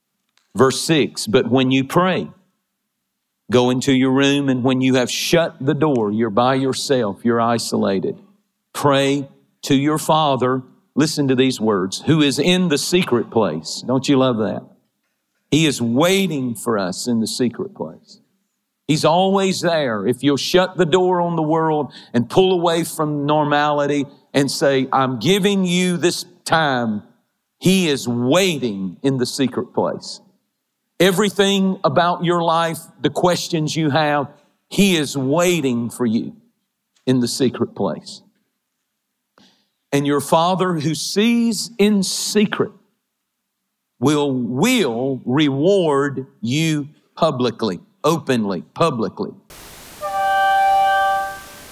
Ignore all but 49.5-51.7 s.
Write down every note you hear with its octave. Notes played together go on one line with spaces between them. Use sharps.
D5 G5